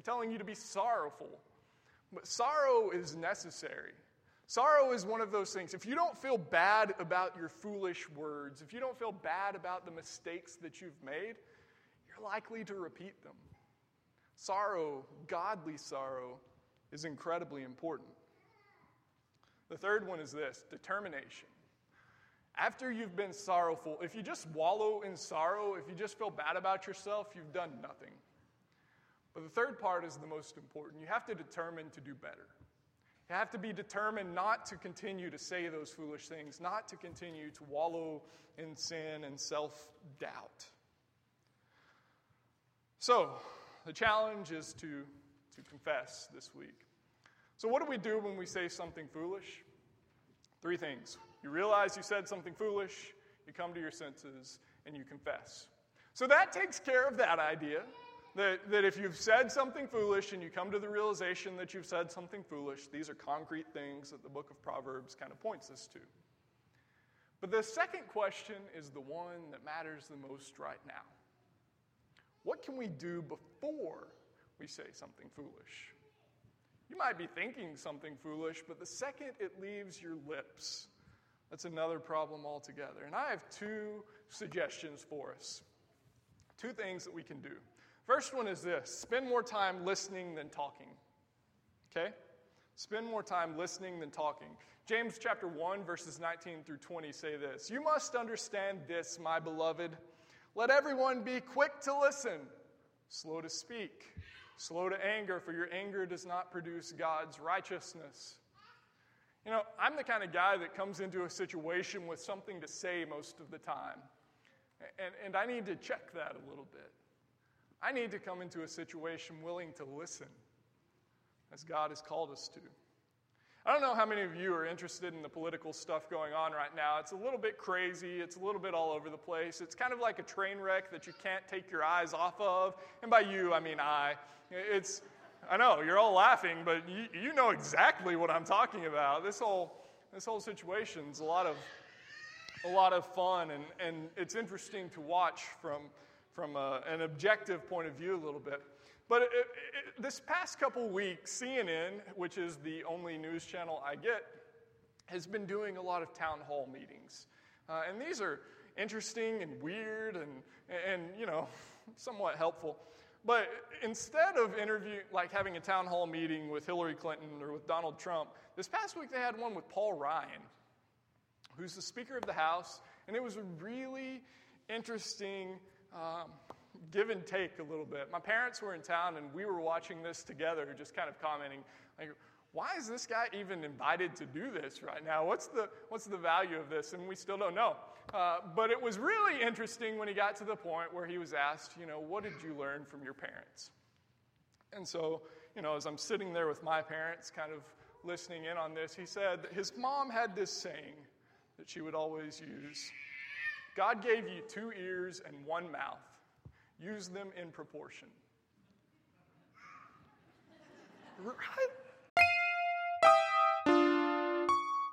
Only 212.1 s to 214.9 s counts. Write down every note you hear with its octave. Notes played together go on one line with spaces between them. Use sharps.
F5 C7 D#7
E5 G5 D#6
D4 F4
C#6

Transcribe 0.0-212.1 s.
telling you to be sorrowful. But sorrow is necessary. Sorrow is one of those things. If you don't feel bad about your foolish words, if you don't feel bad about the mistakes that you've made, you're likely to repeat them. Sorrow, godly sorrow, is incredibly important. The third one is this determination. After you've been sorrowful, if you just wallow in sorrow, if you just feel bad about yourself, you've done nothing. But the third part is the most important. You have to determine to do better. Have to be determined not to continue to say those foolish things, not to continue to wallow in sin and self doubt. So, the challenge is to, to confess this week. So, what do we do when we say something foolish? Three things. You realize you said something foolish, you come to your senses, and you confess. So, that takes care of that idea. That, that if you've said something foolish and you come to the realization that you've said something foolish, these are concrete things that the book of Proverbs kind of points us to. But the second question is the one that matters the most right now. What can we do before we say something foolish? You might be thinking something foolish, but the second it leaves your lips, that's another problem altogether. And I have two suggestions for us. Two things that we can do. First one is this spend more time listening than talking. Okay? Spend more time listening than talking. James chapter 1, verses 19 through 20 say this You must understand this, my beloved. Let everyone be quick to listen, slow to speak, slow to anger, for your anger does not produce God's righteousness. You know, I'm the kind of guy that comes into a situation with something to say most of the time. And, and I need to check that a little bit. I need to come into a situation willing to listen as God has called us to. I don't know how many of you are interested in the political stuff going on right now. It's a little bit crazy, it's a little bit all over the place. It's kind of like a train wreck that you can't take your eyes off of. And by you, I mean I. It's, I know, you're all laughing, but you, you know exactly what I'm talking about. This whole, this whole situation's a lot of, a lot of fun, and, and it's interesting to watch from, from a, an objective point of view a little bit. But it, it, this past couple weeks, CNN, which is the only news channel I get, has been doing a lot of town hall meetings. Uh, and these are interesting and weird and, and, you know, somewhat helpful. But instead of interview, like having a town hall meeting with Hillary Clinton or with Donald Trump, this past week they had one with Paul Ryan, who's the Speaker of the House, and it was a really interesting um, give and take a little bit. My parents were in town and we were watching this together, just kind of commenting, like, why is this guy even invited to do this right now? What's the, what's the value of this? And we still don't know. Uh, but it was really interesting when he got to the point where he was asked, you know, what did you learn from your parents? And so, you know, as I'm sitting there with my parents, kind of listening in on this, he said that his mom had this saying that she would always use God gave you two ears and one mouth. Use them in proportion. Right?